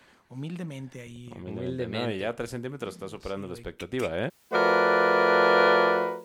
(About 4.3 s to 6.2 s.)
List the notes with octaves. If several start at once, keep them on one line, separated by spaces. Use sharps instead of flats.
F3 A3 F#4 A#4 B4 D5